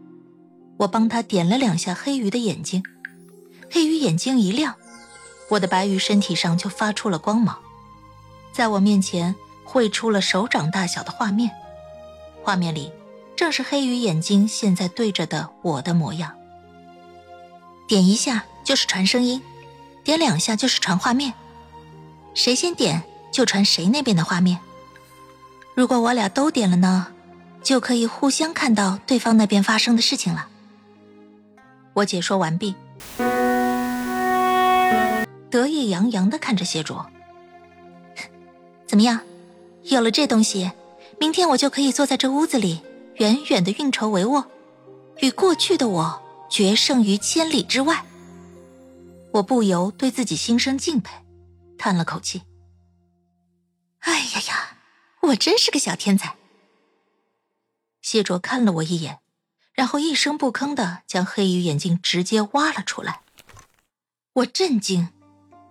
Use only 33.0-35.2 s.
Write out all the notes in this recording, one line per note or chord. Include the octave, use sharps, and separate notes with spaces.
B3 F#4
F#4
A3